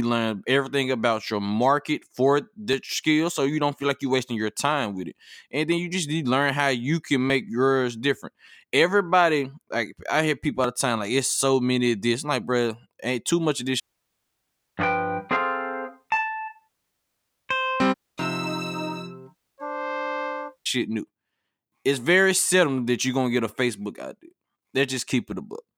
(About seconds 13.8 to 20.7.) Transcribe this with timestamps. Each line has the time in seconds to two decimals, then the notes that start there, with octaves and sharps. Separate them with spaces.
14.79 G2 F3 F#4 B4 G5
15.31 C4 G#4 A4 C5 F5
16.12 A5
17.50 C5
17.80 G3 C4
18.19 C3 F3 D#4 E6
19.61 D4 C5